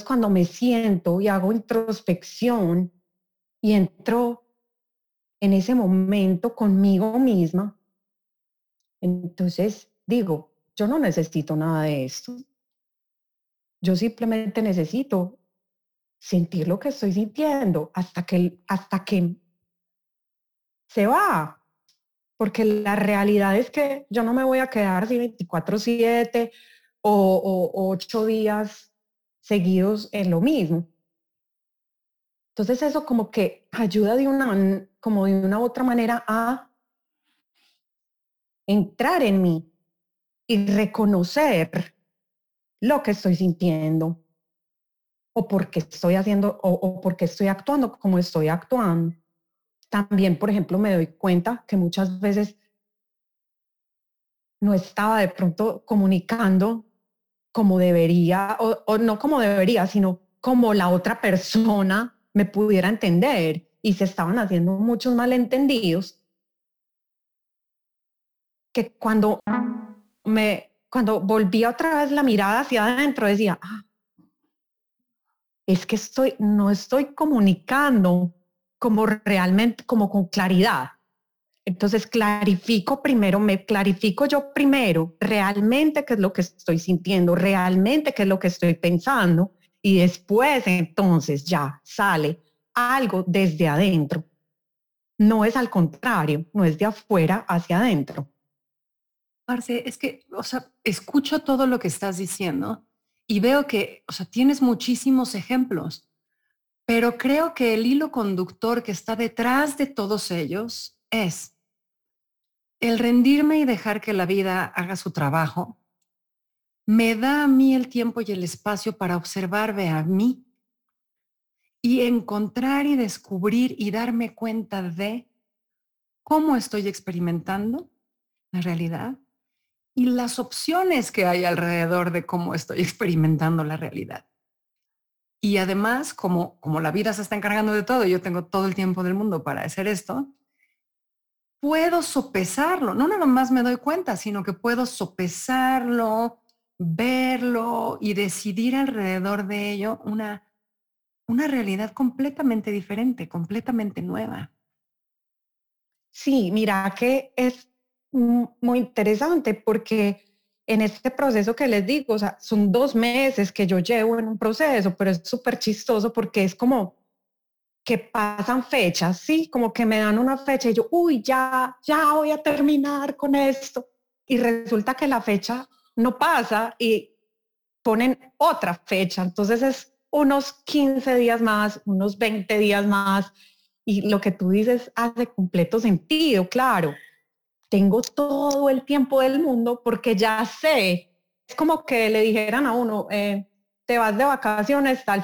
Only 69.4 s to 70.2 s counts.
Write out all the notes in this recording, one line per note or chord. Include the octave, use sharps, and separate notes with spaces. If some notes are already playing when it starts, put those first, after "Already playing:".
G#3 A3 B3